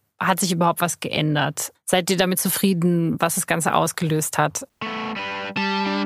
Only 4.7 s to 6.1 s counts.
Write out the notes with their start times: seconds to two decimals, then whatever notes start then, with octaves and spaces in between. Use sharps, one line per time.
4.82 A3 B3
5.16 G3 B4
5.57 G3 A5
5.86 D4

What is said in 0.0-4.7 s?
hat sich überhaupt was geändert? Seid ihr damit zufrieden, was das Ganze ausgelöst hat?